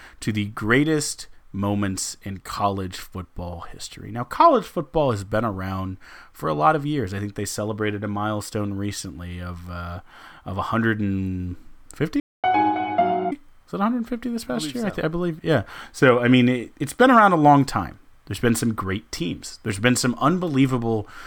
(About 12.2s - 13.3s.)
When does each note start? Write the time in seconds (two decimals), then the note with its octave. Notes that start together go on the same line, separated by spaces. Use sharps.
12.44 F#5
12.54 G#2 G#5
12.76 F#5
12.98 F#3 F5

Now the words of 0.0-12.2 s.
to the greatest moments in college football history. Now, college football has been around for a lot of years. I think they celebrated a milestone recently of uh, of 150.